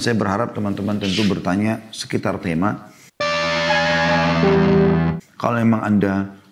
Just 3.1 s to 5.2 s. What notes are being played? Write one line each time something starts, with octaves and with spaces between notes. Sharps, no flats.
E2 D5
G#5
G3